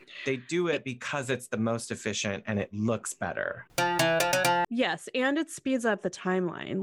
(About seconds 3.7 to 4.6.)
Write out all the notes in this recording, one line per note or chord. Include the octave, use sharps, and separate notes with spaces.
F3
E3
F3
F#3
F3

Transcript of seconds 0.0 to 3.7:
They do it because it's the most efficient and it looks better.